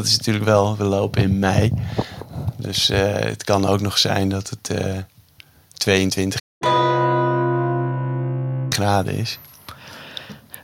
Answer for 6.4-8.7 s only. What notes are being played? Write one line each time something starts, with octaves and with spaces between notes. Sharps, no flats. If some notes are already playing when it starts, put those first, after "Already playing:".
C2 F4 B4 D#5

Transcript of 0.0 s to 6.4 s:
is natuurlijk wel, we lopen in mei. Dus eh, het kan ook nog zijn dat het eh 22